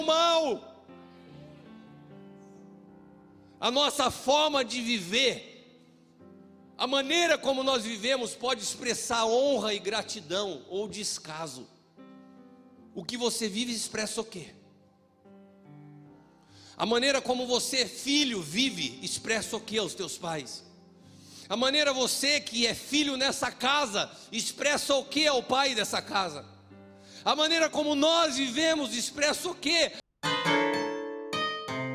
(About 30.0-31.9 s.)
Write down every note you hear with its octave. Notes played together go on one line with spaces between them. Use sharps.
B4 C5 D#5 A5
A#3 D4 E4 A4 C#5
A5
D#5
C3